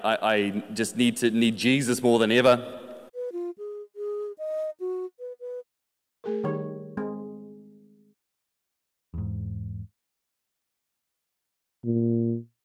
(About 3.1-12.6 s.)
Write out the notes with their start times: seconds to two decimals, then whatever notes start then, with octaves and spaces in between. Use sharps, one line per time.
3.15 B4
3.32 F4
3.58 G#4
3.96 G#4
4.38 D#5
4.80 F#4
5.20 B4
5.40 B4
6.24 A3 G#4 A#4
6.44 D#3 G3 C#5
6.97 G#3 C4
9.14 E2 G#2
11.84 A#2